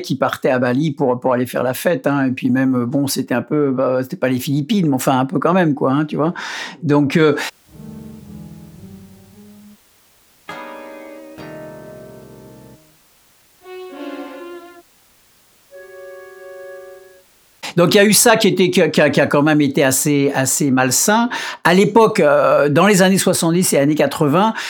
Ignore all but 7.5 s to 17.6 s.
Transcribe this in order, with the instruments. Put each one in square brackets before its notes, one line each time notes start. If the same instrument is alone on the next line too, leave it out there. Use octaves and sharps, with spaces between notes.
[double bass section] F1 C#2 D#3 G3 A3
D2 D3 E3 G#3
F#1 G#2 F#3 G3
G#3
[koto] G3 A#3 B3 [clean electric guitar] D4 G#4 [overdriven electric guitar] D#4 [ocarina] C#5
[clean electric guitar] C2 A#2 A3 [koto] D#3 A#5 [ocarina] G4
[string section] F#4
C#4 D4 F4 F#4 C5
F4
[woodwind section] F#4 G4 C#5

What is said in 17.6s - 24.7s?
donc il y a eu ça qui était, qui a, qui a, quand même été assez, assez malsain. À l'époque, euh, dans les années 70 et années 80,